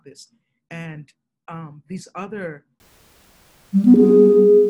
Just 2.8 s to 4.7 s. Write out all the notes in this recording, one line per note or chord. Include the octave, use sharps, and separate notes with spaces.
G3
B3
G#4